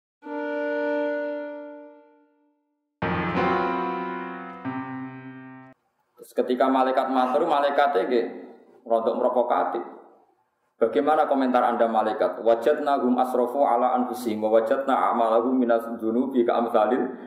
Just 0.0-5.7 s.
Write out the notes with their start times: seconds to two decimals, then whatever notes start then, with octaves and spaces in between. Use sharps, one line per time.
0.24 D4 A#4
3.02 B1 F2 D#3 F3
3.35 F#3 B3 C4 F4 F#4
4.65 C3